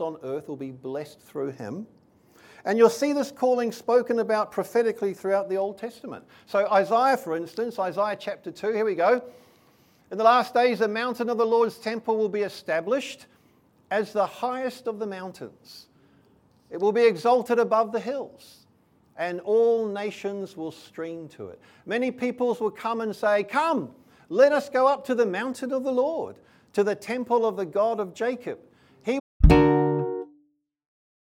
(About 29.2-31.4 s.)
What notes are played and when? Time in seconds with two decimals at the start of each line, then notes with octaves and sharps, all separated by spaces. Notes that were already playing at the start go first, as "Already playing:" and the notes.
29.44 D#3
29.50 D3 F#4 A#4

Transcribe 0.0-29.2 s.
on earth will be blessed through him. And you'll see this calling spoken about prophetically throughout the Old Testament. So, Isaiah, for instance, Isaiah chapter 2, here we go. In the last days, the mountain of the Lord's temple will be established as the highest of the mountains. It will be exalted above the hills, and all nations will stream to it. Many peoples will come and say, Come, let us go up to the mountain of the Lord, to the temple of the God of Jacob. He